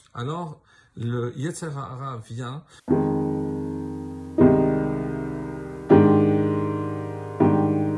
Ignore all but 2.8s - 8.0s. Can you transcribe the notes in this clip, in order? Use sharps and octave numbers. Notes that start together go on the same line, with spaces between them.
F2 D#3 G#3
C2 C3 D#3 G#3 D#4
G#2 D#3 G#3 D4 G4
G#2 D#3 G3 D4 G4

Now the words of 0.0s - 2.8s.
alors le Yetzerara vient